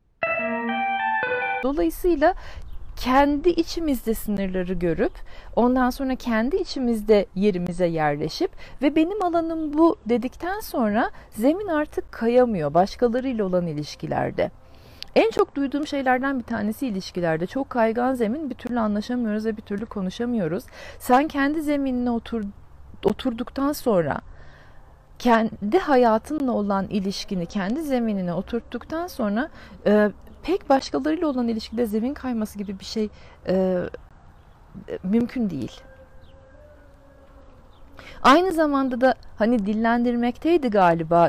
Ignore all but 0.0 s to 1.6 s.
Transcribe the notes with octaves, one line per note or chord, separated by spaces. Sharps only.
E5
A#3
G5
A5
B4
G5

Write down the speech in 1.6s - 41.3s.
Dolayısıyla kendi içimizde sınırları görüp ondan sonra kendi içimizde yerimize yerleşip ve benim alanım bu dedikten sonra zemin artık kayamıyor başkalarıyla olan ilişkilerde. En çok duyduğum şeylerden bir tanesi ilişkilerde. Çok kaygan zemin bir türlü anlaşamıyoruz ve bir türlü konuşamıyoruz. Sen kendi zeminine otur, oturduktan sonra kendi hayatınla olan ilişkini kendi zeminine oturttuktan sonra e, pek başkalarıyla olan ilişkide zemin kayması gibi bir şey e, mümkün değil. Aynı zamanda da hani dillendirmekteydi galiba.